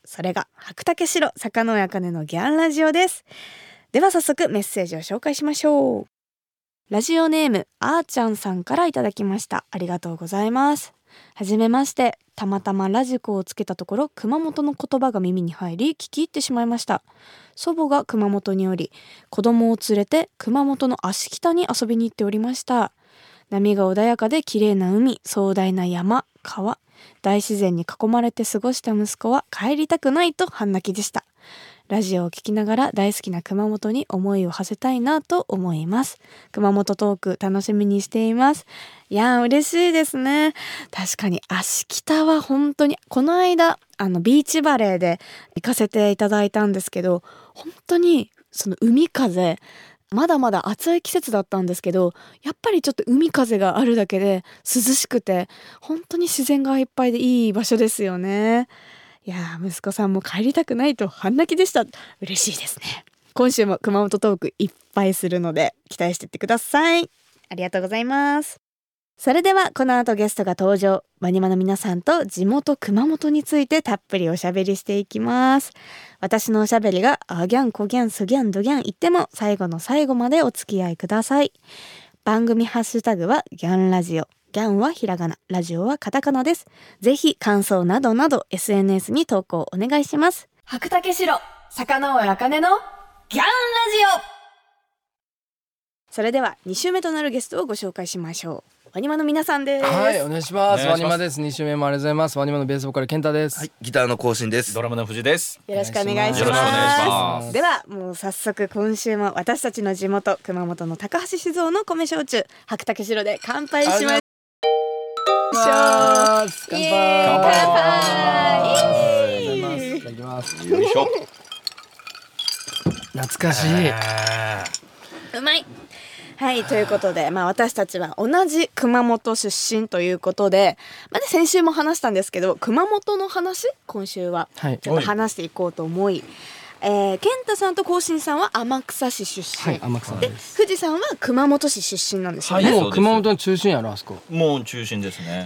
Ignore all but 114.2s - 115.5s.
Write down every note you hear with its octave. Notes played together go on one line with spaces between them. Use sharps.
A#4 D#5 G5
E6
G4 C5 D#5 G5 D#6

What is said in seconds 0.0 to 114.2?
それが白竹城坂上茜のギャンラジオです。では早速メッセージを紹介しましょう。ラジオネームあーちゃんさんからいただきました。ありがとうございます。はじめまして。たまたまラジコをつけたところ熊本の言葉が耳に入り聞き入ってしまいました。祖母が熊本におり子供を連れて熊本の芦北に遊びに行っておりました。波が穏やかで綺麗な海壮大な山川大自然に囲まれて過ごした息子は帰りたくないと半泣きでした。ラジオを聞きながら大好きな熊本に思いを馳せたいなと思います。熊本トーク楽しみにしています。いやー嬉しいですね。確かに芦北は本当にこの間あのビーチバレーで行かせていただいたんですけど本当にその海風まだまだ暑い季節だったんですけどやっぱりちょっと海風があるだけで涼しくて本当に自然がいっぱいでいい場所ですよね。いやー息子さんも帰りたくないと半泣きでした。嬉しいですね。今週も熊本トークいっぱいするので期待していってください。ありがとうございます。それではこの後ゲストが登場ワニマの皆さんと地元熊本についてたっぷりおしゃべりしていきます私のおしゃべりがあギャンコギャンスギャンドギャン言っても最後の最後までお付き合いください番組ハッシュタグはギャンラジオギャンはひらがな、ラジオはカタカナです。ぜひ感想などなど SNS に投稿お願いします。白竹城、坂上茜のギャンラジオ それでは2週目となるゲストをご紹介しましょう。ワニマの皆さんです。はい、お願いします。ワニマです。二週目もありがとうございます。ワニマのベースボーカル健太です。はい、ギターの更新です。ドラムの藤です。よろしくお願いします。よろしくお願いしますではもう早速今週も私たちの地元熊本の高橋酒造の米焼酎白竹城で乾杯しましょう。